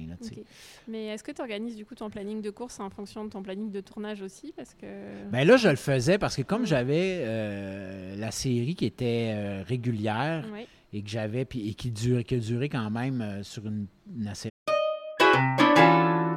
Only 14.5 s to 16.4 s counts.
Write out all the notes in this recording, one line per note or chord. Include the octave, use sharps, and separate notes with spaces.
D#5
E4 F#4 G#4 B4 C5 E5
C3
B3 D4 E4 C5 C#5
D3 E3 C#4 F4 F#4 A4